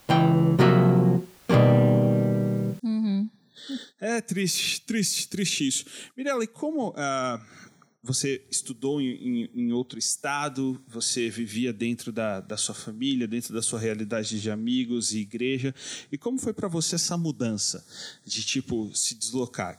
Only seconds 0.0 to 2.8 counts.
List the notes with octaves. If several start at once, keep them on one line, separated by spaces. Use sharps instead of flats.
C#2 E3 G5
C3 F3 F#3 A#3 F#4 E5
B2 D#3 G3 A3 A#3